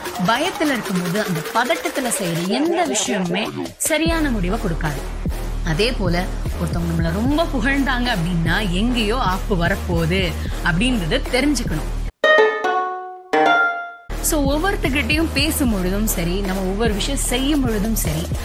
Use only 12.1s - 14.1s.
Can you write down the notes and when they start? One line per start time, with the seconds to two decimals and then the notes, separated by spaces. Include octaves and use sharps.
12.24 D#5
12.38 A4
12.64 F#4
13.33 D#3
13.46 F5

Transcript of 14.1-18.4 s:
ஸோ ஒவ்வொருத்தர்கிட்டையும் பேசும் பொழுதும் சரி நம்ம ஒவ்வொரு விஷயம் செய்யும் பொழுதும் சரி